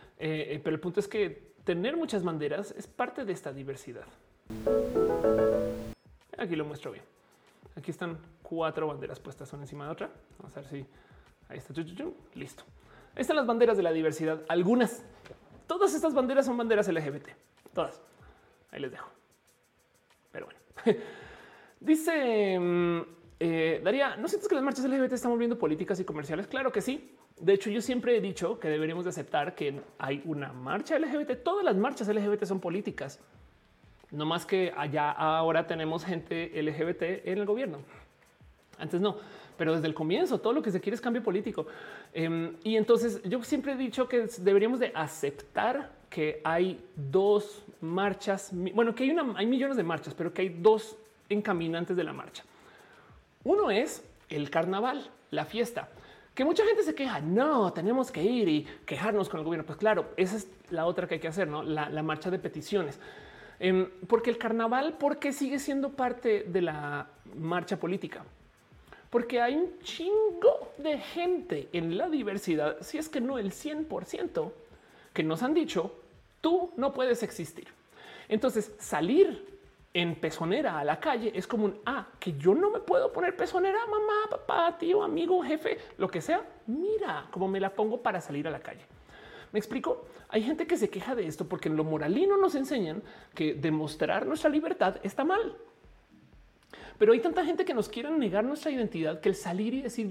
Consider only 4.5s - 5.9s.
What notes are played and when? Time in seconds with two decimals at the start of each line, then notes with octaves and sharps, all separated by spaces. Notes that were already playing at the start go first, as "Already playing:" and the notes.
Already playing: A2
4.67 B3 A4 C#5
4.95 E3 F#4 A4
5.09 G#4 B4
5.24 A2 A4 C#5
5.38 A4 C#5
5.51 A2 B4 D5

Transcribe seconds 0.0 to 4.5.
Eh, pero el punto es que tener muchas banderas es parte de esta diversidad.